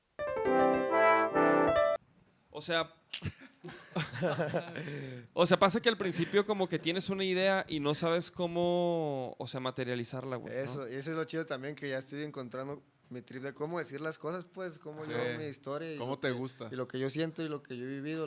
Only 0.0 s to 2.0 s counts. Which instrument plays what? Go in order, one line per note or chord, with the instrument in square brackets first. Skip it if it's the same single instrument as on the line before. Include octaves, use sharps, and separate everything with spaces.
[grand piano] D5
C5
A4
[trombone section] G2 E3 C4 [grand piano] G4
[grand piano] D5
C5
[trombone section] A2 A3 E4
C3 E3 G3 D4 A4
[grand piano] E5
D5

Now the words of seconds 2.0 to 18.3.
O sea... o sea, pasa que al principio como que tienes una idea y no sabes cómo, o sea, materializarla, güey. ¿no? Eso, y eso es lo chido también, que ya estoy encontrando mi trip de cómo decir las cosas, pues, cómo Sí. yo mi historia. y ¿Cómo te que- gusta? Y lo que yo siento y lo que yo he vivido